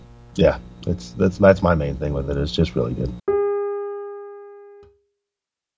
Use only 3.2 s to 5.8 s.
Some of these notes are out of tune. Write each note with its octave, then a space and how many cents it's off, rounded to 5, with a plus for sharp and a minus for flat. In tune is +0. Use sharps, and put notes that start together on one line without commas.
G#4 -40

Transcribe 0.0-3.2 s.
yeah, it's that's that's my main thing with it. It's just really good.